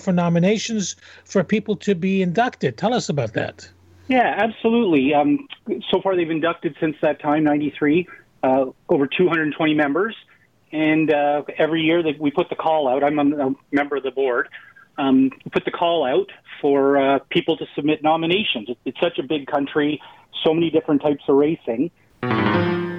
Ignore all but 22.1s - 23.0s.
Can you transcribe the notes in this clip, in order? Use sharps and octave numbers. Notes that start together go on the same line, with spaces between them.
B2
A2
G2
G#2
F3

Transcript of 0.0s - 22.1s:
for nominations for people to be inducted. Tell us about that. Yeah, absolutely. Um, so far, they've inducted since that time, '93, uh, over 220 members. And uh, every year that we put the call out, I'm a member of the board. Um, put the call out for uh, people to submit nominations. It's such a big country, so many different types of racing